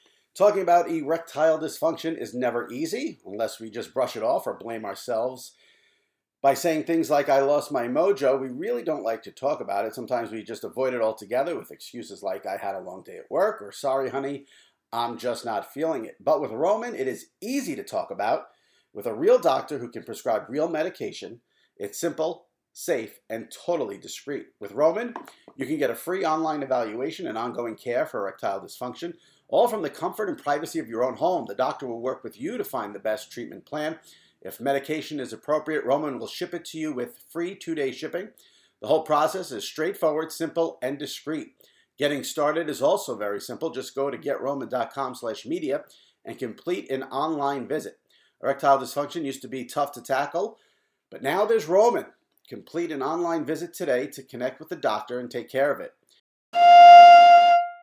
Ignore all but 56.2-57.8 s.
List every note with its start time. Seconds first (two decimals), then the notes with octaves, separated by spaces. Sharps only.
56.59 F5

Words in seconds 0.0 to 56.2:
Talking about erectile dysfunction is never easy unless we just brush it off or blame ourselves by saying things like, I lost my mojo. We really don't like to talk about it. Sometimes we just avoid it altogether with excuses like, I had a long day at work or, sorry, honey, I'm just not feeling it. But with Roman, it is easy to talk about with a real doctor who can prescribe real medication. It's simple, safe, and totally discreet. With Roman, you can get a free online evaluation and ongoing care for erectile dysfunction all from the comfort and privacy of your own home. The doctor will work with you to find the best treatment plan. If medication is appropriate, Roman will ship it to you with free two day shipping. The whole process is straightforward, simple, and discreet. Getting started is also very simple. Just go to getroman.com slash media and complete an online visit. Erectile dysfunction used to be tough to tackle, but now there's Roman. Complete an online visit today to connect with the doctor and take care of it.